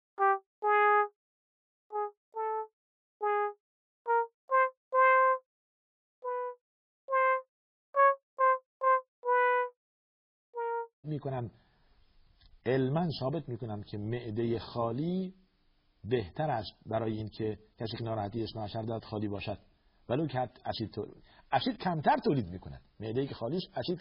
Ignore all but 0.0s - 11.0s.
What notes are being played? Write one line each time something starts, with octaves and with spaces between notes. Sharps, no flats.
G4
G#4
G#4
A4
G#4
A#4
C5
C5
B4
C5
C#5
C5
C5
B4
A#4